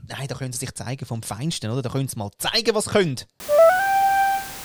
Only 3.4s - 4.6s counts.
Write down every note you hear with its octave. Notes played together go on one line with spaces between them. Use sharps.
D5
E5
F#5
G5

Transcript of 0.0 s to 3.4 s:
nein, da können sie sich zeigen vom Feinsten, oder? Da können sie mal zeigen, was sie können.